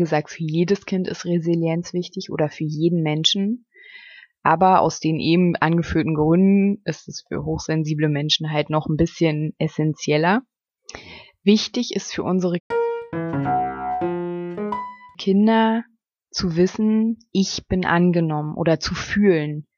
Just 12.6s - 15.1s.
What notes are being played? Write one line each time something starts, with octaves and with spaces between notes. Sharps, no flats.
A#4
E3
C#3
C2
F3
G#3
B5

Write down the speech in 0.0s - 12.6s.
gesagt, für jedes Kind ist Resilienz wichtig oder für jeden Menschen. Aber aus den eben angeführten Gründen ist es für hochsensible Menschen halt noch ein bisschen essentieller. Wichtig ist für unsere